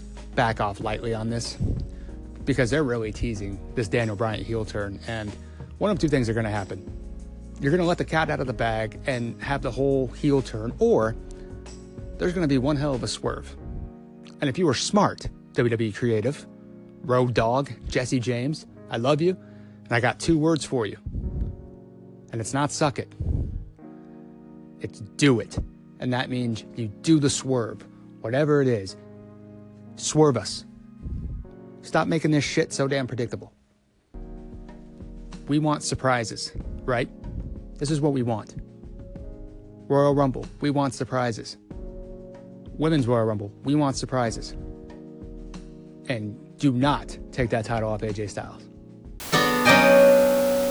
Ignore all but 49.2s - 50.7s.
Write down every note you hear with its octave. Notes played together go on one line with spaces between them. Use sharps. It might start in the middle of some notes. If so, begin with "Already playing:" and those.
B3 D4 F#4 A4
F#3 C#4 D4 D#5 G5 G#5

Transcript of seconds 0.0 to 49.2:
back off lightly on this because they're really teasing this Daniel Bryan heel turn. And one of two things are going to happen. You're going to let the cat out of the bag and have the whole heel turn, or there's going to be one hell of a swerve. And if you were smart, WWE creative, Road Dogg, Jesse James, I love you, and I got two words for you. And it's not suck it, it's do it. And that means you do the swerve, whatever it is. Swerve us. Stop making this shit so damn predictable. We want surprises, right? This is what we want. Royal Rumble, we want surprises. Women's Royal Rumble, we want surprises. And do not take that title off AJ Styles.